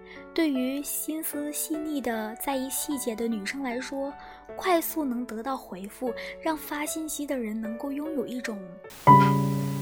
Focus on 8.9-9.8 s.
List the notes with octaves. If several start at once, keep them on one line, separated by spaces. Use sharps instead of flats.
C#3 G3 B5